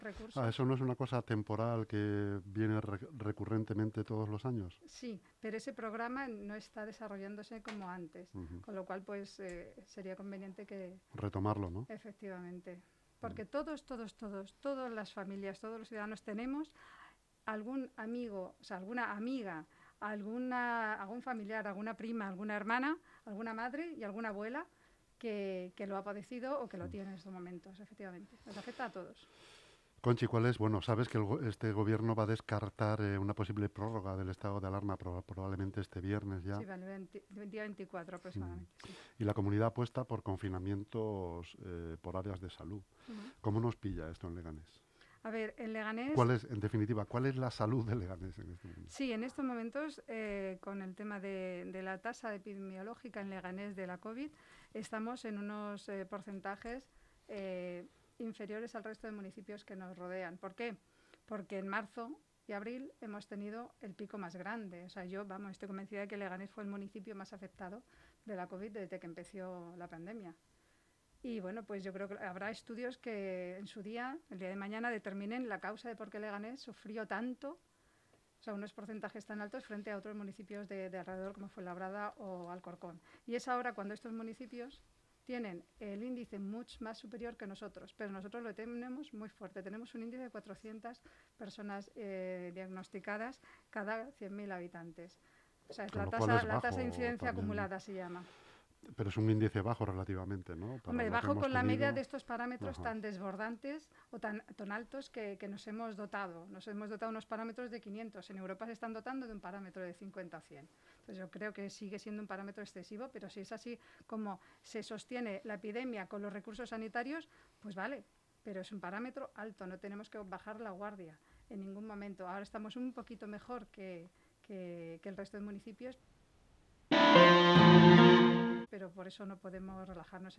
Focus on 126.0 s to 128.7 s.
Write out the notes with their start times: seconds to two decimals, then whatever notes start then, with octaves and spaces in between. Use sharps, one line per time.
126.92 D4 E4
127.15 F3 C5
127.55 E2 A2
127.98 A#3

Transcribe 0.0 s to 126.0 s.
recursos. Ah, ¿eso no es una cosa temporal que viene recurrentemente todos los años? Sí, pero ese programa no está desarrollándose como antes, con lo cual pues eh, sería conveniente que... Retomarlo, ¿no? Efectivamente. Porque todos, todos, todos, todas las familias, todos los ciudadanos tenemos algún amigo, o sea, alguna amiga, alguna, algún familiar, alguna prima, alguna hermana, alguna madre y alguna abuela que, que lo ha padecido o que lo tiene en estos momentos, efectivamente. Les afecta a todos. Conchi, ¿cuál es? Bueno, sabes que el, este gobierno va a descartar eh, una posible prórroga del estado de alarma probablemente este viernes ya. Sí, el, día 24 aproximadamente. Mm. Sí. Y la comunidad apuesta por confinamientos eh, por áreas de salud. Uh -huh. ¿Cómo nos pilla esto en Leganés? A ver, en Leganés... ¿Cuál es, en definitiva, cuál es la salud de Leganés en este momento? Sí, en estos momentos, eh, con el tema de, de, la tasa epidemiológica en Leganés de la COVID, estamos en unos eh, porcentajes eh, inferiores al resto de municipios que nos rodean. ¿Por qué? Porque en marzo y abril hemos tenido el pico más grande. O sea, yo, vamos, estoy convencida de que Leganés fue el municipio más afectado de la COVID desde que empezó la pandemia. Y bueno, pues yo creo que habrá estudios que en su día, el día de mañana, determinen la causa de por qué Leganés sufrió tanto, o sea, unos porcentajes tan altos frente a otros municipios de, de alrededor como fue Labrada o Alcorcón. Y es ahora cuando estos municipios tienen el índice mucho más superior que nosotros, pero nosotros lo tenemos muy fuerte. Tenemos un índice de 400 personas eh, diagnosticadas cada 100.000 habitantes. O sea, es la tasa, la tasa de incidencia también. acumulada se llama. Pero es un índice bajo relativamente, ¿no? Para Hombre, bajo con la media de estos parámetros Ajá. tan desbordantes o tan, tan altos que, que, nos hemos dotado. Nos hemos dotado unos parámetros de 500. En Europa se están dotando de un parámetro de 50 a 100. Entonces yo creo que sigue siendo un parámetro excesivo, pero si es así como se sostiene la epidemia con los recursos sanitarios, pues vale. Pero es un parámetro alto, no tenemos que bajar la guardia en ningún momento. Ahora estamos un poquito mejor que, que, que, el resto de municipios,